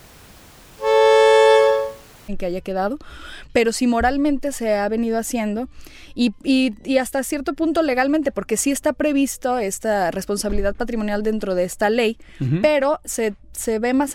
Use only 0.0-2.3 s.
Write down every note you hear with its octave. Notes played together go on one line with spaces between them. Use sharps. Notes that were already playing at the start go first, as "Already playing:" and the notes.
A4 C#5